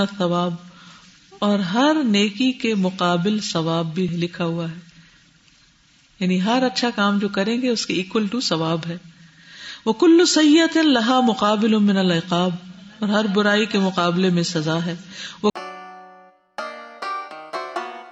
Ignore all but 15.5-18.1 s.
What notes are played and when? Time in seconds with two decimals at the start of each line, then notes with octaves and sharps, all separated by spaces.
15.55 F#3 D4
16.58 A#3 D4 D#5 F5
17.02 D4 F#4 G4 A#4
17.31 D#3
17.53 D4 F#4 C5 E5
17.76 A#3 B3 F#4 A5 B5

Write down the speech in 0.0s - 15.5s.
الثواب۔ اور ہر نیکی کے مقابل ثواب بھی لکھا ہوا ہے۔ یعنی ہر اچھا کام جو کریں گے اس کے اکول ٹو ثواب ہے۔ وہ کلو سید اللہ مقابل من العقاب، اور ہر برائی کے مقابلے میں سزا ہے۔ وہ